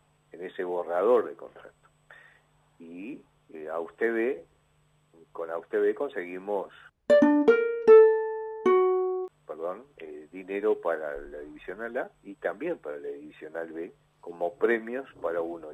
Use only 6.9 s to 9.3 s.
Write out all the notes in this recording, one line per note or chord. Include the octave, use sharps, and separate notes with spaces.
D5
D4
A#4
A4
F#4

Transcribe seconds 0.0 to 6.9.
en ese borrador de contrato. Y a usted ve, con a usted ve conseguimos,